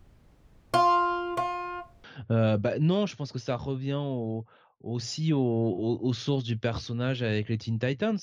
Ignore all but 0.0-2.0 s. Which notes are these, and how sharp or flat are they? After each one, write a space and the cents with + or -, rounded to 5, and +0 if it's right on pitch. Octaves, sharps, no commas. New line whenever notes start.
F4 +5
F4 +25